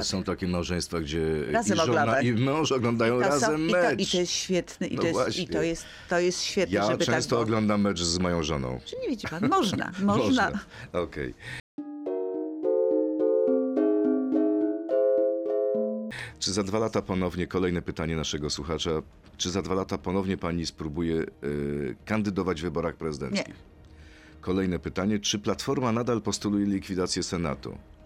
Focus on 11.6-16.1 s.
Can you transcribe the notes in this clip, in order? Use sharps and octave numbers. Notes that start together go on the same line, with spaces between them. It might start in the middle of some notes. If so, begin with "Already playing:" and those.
D4
F#4 A#4 C#5 E5
D#4
F#4 A4 C5
D#4
F#4 A4 C5
C4
D#4 G#4 C#5 E5
C4
D#4 G#4 C#5 E5
E4
G#4 C5 E5
E4
G#4 C5 E5
A3